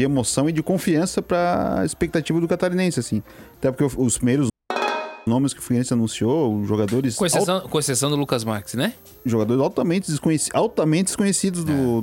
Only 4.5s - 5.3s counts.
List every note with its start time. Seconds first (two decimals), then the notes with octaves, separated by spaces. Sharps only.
4.70 F#4
4.76 D#4
4.82 G#4
4.88 D#4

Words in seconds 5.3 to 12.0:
nomes que o Fluminense anunciou, os jogadores, Com exceção, com exceção do Lucas Marques, né? jogadores altamente, desconheci- altamente desconhecidos do,